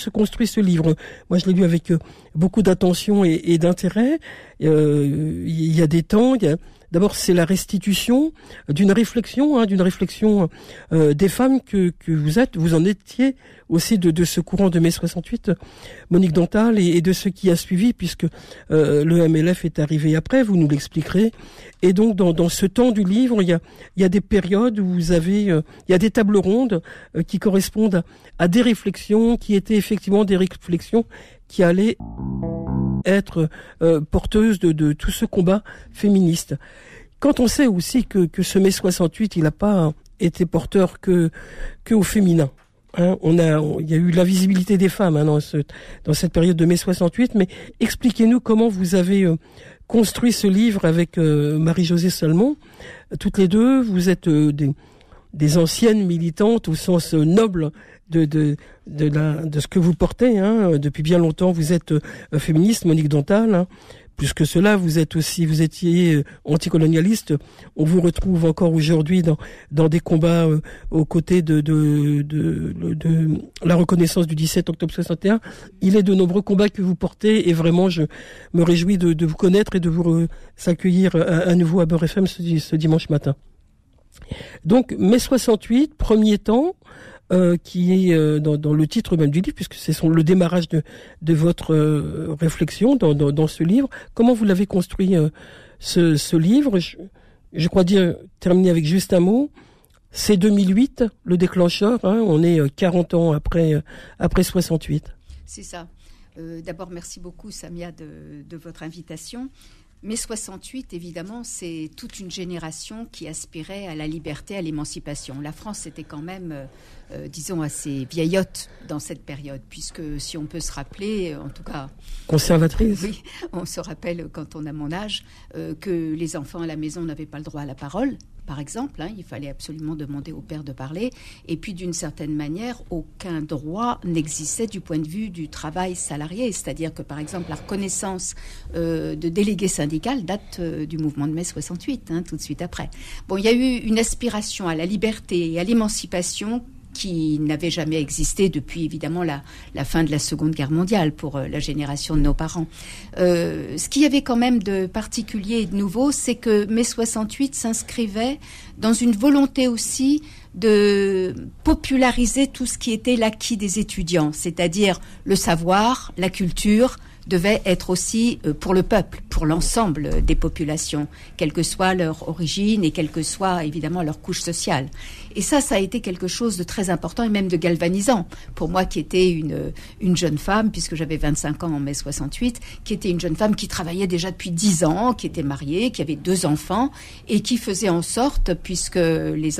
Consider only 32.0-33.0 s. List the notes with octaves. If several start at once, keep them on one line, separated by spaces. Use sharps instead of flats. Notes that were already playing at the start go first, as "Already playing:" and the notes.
Already playing: A1
C2
E3
C2